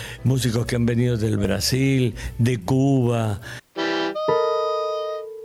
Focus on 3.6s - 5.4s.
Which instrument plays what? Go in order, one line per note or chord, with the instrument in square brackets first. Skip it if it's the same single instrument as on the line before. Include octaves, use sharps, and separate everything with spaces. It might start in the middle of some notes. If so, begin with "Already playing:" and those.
[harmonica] E3 G3
D#5
[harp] A4 A#4 B5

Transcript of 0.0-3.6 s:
músicos que han venido del Brasil, de Cuba,